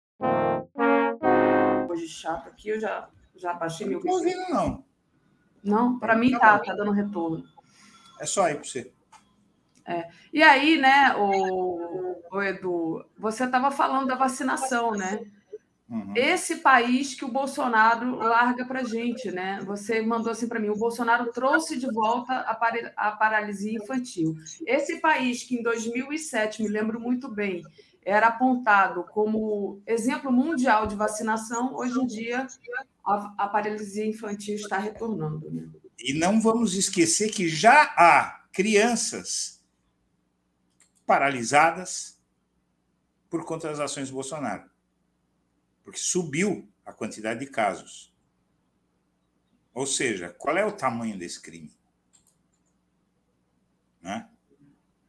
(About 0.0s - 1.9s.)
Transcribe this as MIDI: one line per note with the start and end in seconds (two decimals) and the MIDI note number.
0.22 0.57 41
0.22 0.57 46
0.22 0.57 51
0.22 0.57 57
0.22 0.57 58
0.22 0.57 60
0.78 1.09 58
0.78 1.09 61
1.23 1.82 37
1.23 1.82 44
1.23 1.82 60
1.23 1.82 63
1.23 1.82 66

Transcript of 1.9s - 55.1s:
hoje chato aqui, eu já, já baixei meu. Não estou ouvindo, não. Não, para mim tá, tá dando retorno. É só aí para você. É. E aí, né, o, o Edu, você estava falando da vacinação, né? Uhum. Esse país que o Bolsonaro larga para gente, né? Você mandou assim para mim: o Bolsonaro trouxe de volta a, par a paralisia infantil. Esse país que em 2007, me lembro muito bem, era apontado como exemplo mundial de vacinação, hoje em dia a, a paralisia infantil está retornando. Né? E não vamos esquecer que já há crianças paralisadas por conta das ações do Bolsonaro. Porque subiu a quantidade de casos. Ou seja, qual é o tamanho desse crime? Né?